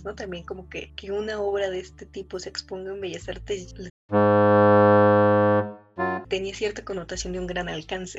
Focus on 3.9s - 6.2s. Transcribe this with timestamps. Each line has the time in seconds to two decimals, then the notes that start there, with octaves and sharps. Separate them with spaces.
4.11 G#2
5.99 F#2 F#3 F4